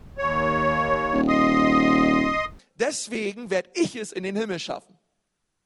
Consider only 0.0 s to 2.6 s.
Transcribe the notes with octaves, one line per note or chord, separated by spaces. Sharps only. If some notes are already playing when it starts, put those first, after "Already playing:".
D#2 C#5
D#1
D#5 C6 D#6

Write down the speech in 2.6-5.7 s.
deswegen werde ich es in den Himmel schaffen.